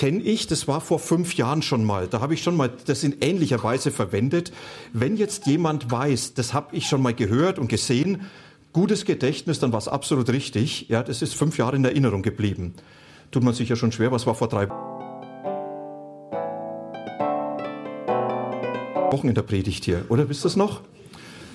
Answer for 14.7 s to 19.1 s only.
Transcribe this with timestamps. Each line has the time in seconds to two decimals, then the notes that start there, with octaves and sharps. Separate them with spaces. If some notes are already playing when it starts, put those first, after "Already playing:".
Already playing: C3 E3 A3
15.00 F#5
15.22 G5
15.44 D3 G3 D4
16.32 A2 E3 B3 E4 F#5
16.94 G5
17.07 F#5
17.20 D3 A3 C4 E5
17.59 E5
17.64 D5
17.85 C5
18.08 B2 A3 C4 B4
18.29 D5
18.52 C5
18.63 B4
18.74 C5
18.95 D3 F#3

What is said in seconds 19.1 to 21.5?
Wochen in der Predigt hier, oder wisst ihr das noch?